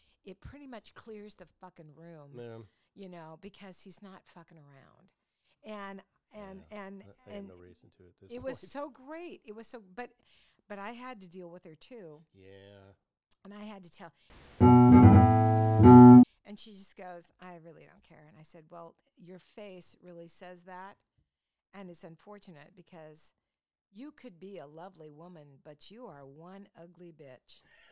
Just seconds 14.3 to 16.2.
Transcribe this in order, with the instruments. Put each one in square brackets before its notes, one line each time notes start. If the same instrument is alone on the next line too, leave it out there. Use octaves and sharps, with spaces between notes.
[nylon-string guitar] B2
B2
A2
A2
B2